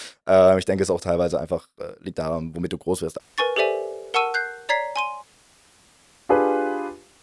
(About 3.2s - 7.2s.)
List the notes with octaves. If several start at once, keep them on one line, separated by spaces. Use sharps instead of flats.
A#4 B4 G#5 C#6 A6
G4 A4 C5 D5 E5 G#5
A#4 F#5 A5 C#6 E6 D#7
F#6 G6 C7
C#5 D5 A#5 G#6 B6 C7
G#5 C6 D#7
D4 F4 G4 G#4 B4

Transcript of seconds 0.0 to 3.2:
Ähm, ich denke, es ist auch teilweise einfach, äh, liegt daran, womit du groß wirst.